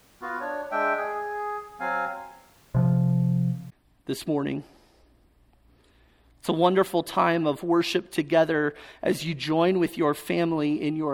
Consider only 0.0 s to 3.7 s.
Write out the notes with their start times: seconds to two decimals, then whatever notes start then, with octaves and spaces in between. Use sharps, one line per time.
0.22 B3 F4 F#4
0.41 D4 C#5
0.71 G#3 D4 E5 G5
0.97 G#4
1.80 F#3 C4 F5 G#5
2.75 C3 F3